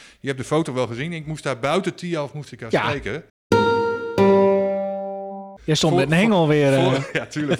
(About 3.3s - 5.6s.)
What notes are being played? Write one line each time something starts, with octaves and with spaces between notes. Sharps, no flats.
A#4
G3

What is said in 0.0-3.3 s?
je hebt de foto wel gezien. Ik moest daar buiten Tialf moest ik haar spreken.